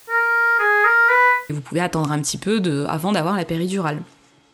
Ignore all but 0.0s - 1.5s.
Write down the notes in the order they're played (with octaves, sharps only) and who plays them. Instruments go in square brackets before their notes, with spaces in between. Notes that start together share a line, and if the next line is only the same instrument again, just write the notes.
[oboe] A#4
G#4
A#4
B4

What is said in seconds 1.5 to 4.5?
vous pouvez attendre un petit peu de, avant d'avoir la péridurale.